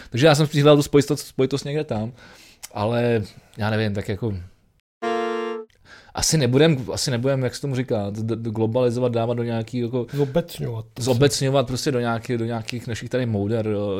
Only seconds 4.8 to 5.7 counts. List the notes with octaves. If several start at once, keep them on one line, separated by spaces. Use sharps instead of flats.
A#3 F4 A4